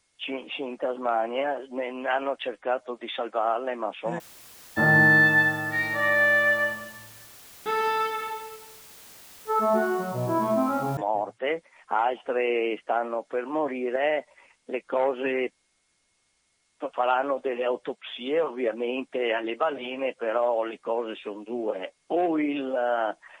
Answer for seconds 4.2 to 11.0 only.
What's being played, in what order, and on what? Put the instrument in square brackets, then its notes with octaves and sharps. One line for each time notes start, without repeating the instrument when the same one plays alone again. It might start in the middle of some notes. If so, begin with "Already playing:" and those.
[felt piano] A2 D#3 [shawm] A5
[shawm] A#4
D5
[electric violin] A4
[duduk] A4
A3
F#4
F#3
B2
E4
A3
C4
C#4
C#3